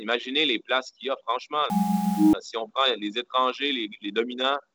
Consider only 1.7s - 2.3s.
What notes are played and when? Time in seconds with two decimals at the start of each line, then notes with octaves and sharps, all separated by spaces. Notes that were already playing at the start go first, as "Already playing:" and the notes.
Already playing: F#3 G#3
2.18 D#4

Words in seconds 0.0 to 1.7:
Imaginez les places qu'il y a, franchement.